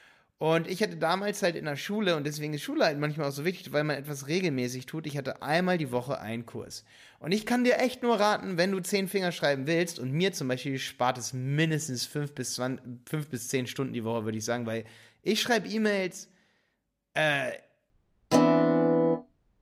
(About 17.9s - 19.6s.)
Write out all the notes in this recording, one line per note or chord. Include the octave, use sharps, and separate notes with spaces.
E3 B3 C4 D4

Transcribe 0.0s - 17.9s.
Und ich hatte damals halt in der Schule, und deswegen ist Schule halt manchmal auch so wichtig, weil man etwas regelmäßig tut. Ich hatte einmal die Woche einen Kurs. Und ich kann dir echt nur raten, wenn du zehn Finger schreiben willst, und mir zum Beispiel spart es mindestens fünf bis, 20, fünf bis zehn Stunden die Woche, würde ich sagen, weil ich schreibe E-Mails, äh,